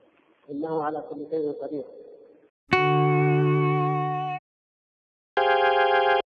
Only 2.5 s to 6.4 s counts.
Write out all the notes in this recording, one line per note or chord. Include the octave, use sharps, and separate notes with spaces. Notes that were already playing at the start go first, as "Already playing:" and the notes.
D3 F#4
G4 G#4 C5 F5 G5 G#5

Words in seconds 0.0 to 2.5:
إنه على كل شيء قدير.